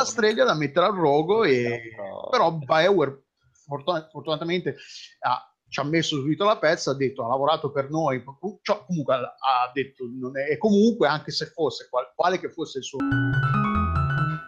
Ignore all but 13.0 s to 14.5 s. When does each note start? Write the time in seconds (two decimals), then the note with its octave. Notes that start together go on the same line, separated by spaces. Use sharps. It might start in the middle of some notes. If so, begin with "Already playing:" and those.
Already playing: C#4 E6 F#6
13.11 B2 F#6
13.32 C#3 F#6
13.43 E6
13.54 G#3 D#6
13.64 C#6
13.75 E2 D#6
13.95 C#3 E6
14.10 F#6
14.17 D#3 E6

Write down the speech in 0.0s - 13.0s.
la strega da mettere al rogo e No. però BioWare fortuna- fortunatamente ha- ci ha messo subito la pezza, ha detto ha lavorato per noi, cioè, comunque ha detto è, e comunque anche se fosse qual- quale che fosse il suo